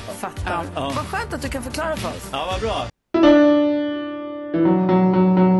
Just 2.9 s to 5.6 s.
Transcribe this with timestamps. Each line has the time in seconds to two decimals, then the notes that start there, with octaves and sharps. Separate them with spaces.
3.14 E4
3.23 D4
4.54 E3
4.65 F#3
4.89 F#3
5.13 F#3
5.37 F#3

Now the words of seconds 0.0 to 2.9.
fattar. Ja. Vad skönt att du kan förklara för oss. Ja, vad bra.